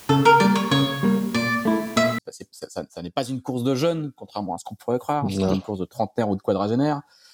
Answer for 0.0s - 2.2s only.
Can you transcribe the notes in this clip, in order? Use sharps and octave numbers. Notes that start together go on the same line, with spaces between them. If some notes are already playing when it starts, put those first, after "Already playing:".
C#3 A4
A#4
G3 A#3 D5
C#5
C#3 C#5
G3 A#3
A#2 D5
A3 E4
A#2 E5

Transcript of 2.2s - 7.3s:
Pas, ça, ça, ça n'est pas une course de jeunes, contrairement à ce qu'on pourrait croire. C'est une course de trentenaire ou de quadragénaire.